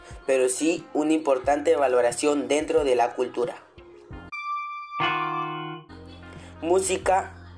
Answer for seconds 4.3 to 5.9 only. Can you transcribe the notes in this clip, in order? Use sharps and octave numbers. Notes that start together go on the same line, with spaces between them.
D6
D#3 F4 F#4